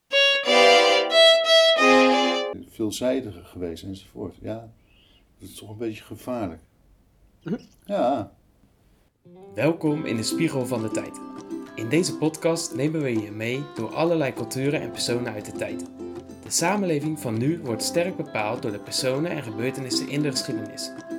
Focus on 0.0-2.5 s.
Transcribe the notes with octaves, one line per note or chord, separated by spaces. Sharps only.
C#5
B3 E4 G4 C5 D5 F5
E5
E5
C4 F4 G#4 D#5
D5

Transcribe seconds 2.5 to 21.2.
veelzijdiger geweest enzovoort. Ja, dat is toch een beetje gevaarlijk. Ja, Welkom in de Spiegel van de Tijd. In deze podcast nemen we je mee door allerlei culturen en personen uit de tijd. De samenleving van nu wordt sterk bepaald door de personen en gebeurtenissen in de geschiedenis.